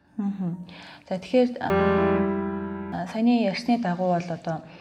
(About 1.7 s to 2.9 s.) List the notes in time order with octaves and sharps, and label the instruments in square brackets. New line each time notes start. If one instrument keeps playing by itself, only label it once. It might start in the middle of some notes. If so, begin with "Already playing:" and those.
Already playing: [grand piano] F2 [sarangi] G3
[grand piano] G#3
E4
G3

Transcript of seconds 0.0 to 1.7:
Аа. За тэгэхээр